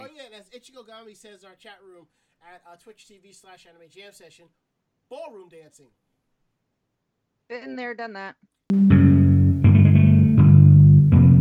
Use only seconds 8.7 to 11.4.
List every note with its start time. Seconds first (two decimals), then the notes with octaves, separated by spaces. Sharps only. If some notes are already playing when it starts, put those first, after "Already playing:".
Already playing: G3
8.90 F#2 C#3
9.64 G2 D3 A#3
9.74 A3
9.85 G#3
9.95 A3
10.37 G2 D3
11.12 F2 C3 A#3